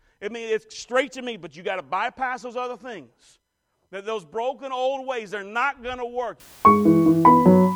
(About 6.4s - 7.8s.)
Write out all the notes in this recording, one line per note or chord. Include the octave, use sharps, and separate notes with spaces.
G#3 C#6
E3
E3
B3 B5
F#3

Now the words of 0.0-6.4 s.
I mean, it's straight to me, but you got to bypass those other things. That those broken old ways, they're not going to work.